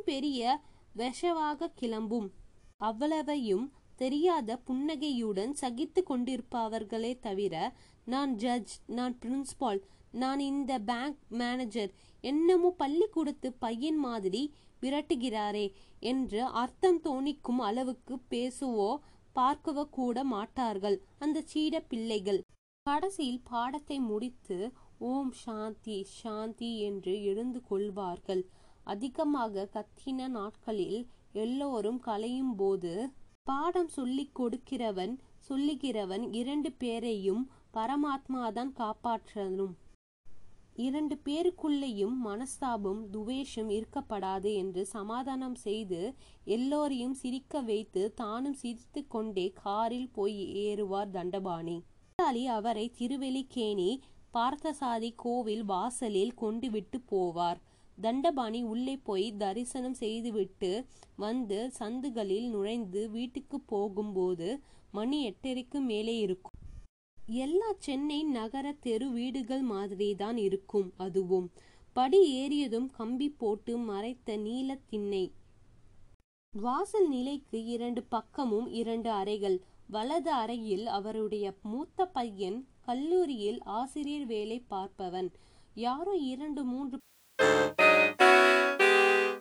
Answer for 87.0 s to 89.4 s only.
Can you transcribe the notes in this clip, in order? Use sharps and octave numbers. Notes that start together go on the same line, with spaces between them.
D2 G#2 D#4 A4 C5
G#2 F#3 D4 D#5
B3 C#4 E4 F#4
G#3 B3 G4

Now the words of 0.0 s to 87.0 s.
பெரிய விஷவாக கிளம்பும். அவ்வளவையும் தெரியாத புன்னகையுடன் சகித்து கொண்டிருப்பவர்களே தவிர நான் ஜட்ஜ் நான் பிரின்சிபால் நான் இந்த பேங்க் மேனேஜர் என்னமோ பள்ளிக்கூடத்து பையன் மாதிரி விரட்டுகிறாரே என்று அர்த்தம் தோணிக்கும் அளவுக்கு பேசுவோ பார்க்கவோ கூட மாட்டார்கள் அந்த சீட பிள்ளைகள். கடைசியில் பாடத்தை முடித்து ஓம் சாந்தி சாந்தி என்று எழுந்து கொள்வார்கள். அதிகமாக கத்தின நாட்களில் எல்லோரும் கலையும் போது பாடம் சொல்லிக் கொடுக்கிறவன் சொல்லுகிறவன் இரண்டு பேரையும் பரமாத்மாதான் காப்பாற்றணும். இரண்டு பேருக்குள்ளேயும் மனஸ்தாபம் துவேஷம் இருக்கப்படாது என்று சமாதானம் செய்து எல்லோரையும் சிரிக்க வைத்து தானும் சிரித்து கொண்டே காரில் போய் ஏறுவார் தண்டபாணி. முதலாளி அவரை திருவெளிக்கேணி பார்த்தசாதி கோவில் வாசலில் கொண்டு விட்டு போவார். தண்டபாணி உள்ளே போய் தரிசனம் செய்துவிட்டு வந்து சந்துகளில் நுழைந்து வீட்டுக்கு போகும்போது மணி எட்டரைக்கு மேலே இருக்கும். எல்லா சென்னை நகர தெரு வீடுகள் மாதிரி தான் இருக்கும் அதுவும். படி ஏறியதும் கம்பி போட்டு மறைத்த நீல திண்ணை. வாசல் நிலைக்கு இரண்டு பக்கமும் இரண்டு அறைகள். வலது அறையில் அவருடைய மூத்த பையன் கல்லூரியில் ஆசிரியர் வேலை பார்ப்பவன். யாரோ இரண்டு மூன்று